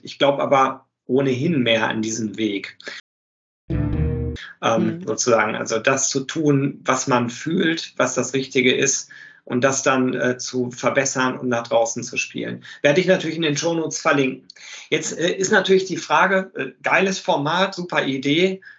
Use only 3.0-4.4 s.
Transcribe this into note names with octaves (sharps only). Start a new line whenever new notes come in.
C#2 A2 D3 E3
D#2 B2 D#3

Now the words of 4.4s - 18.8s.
ähm, mhm. sozusagen. Also das zu tun, was man fühlt, was das Richtige ist und das dann äh, zu verbessern und nach draußen zu spielen. Werde ich natürlich in den Shownotes verlinken. Jetzt äh, ist natürlich die Frage, äh, geiles Format, super Idee,